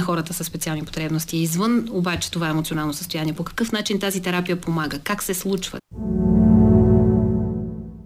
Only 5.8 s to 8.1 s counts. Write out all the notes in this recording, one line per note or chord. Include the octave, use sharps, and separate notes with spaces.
A#1 E2 G2 F#3 A3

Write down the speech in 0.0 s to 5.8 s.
хората с специални потребности. Извън обаче че това емоционално състояние. По какъв начин тази терапия помага? Как се случва